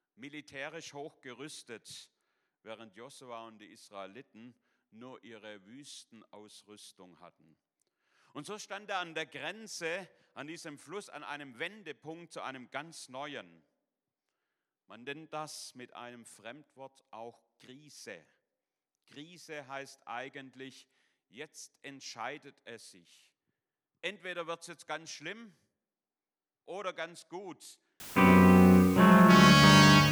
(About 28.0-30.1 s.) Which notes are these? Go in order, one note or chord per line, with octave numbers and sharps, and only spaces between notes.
F#2 B3 C4 G4
F3 F#3 G#3 A3
D2 C#4
G2 D#4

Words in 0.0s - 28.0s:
militärisch hochgerüstet, während Josua und die Israeliten nur ihre Wüstenausrüstung hatten. Und so stand er an der Grenze, an diesem Fluss, an einem Wendepunkt zu einem ganz neuen. Man nennt das mit einem Fremdwort auch Krise. Krise heißt eigentlich jetzt entscheidet es sich. Entweder wird es jetzt ganz schlimm oder ganz gut.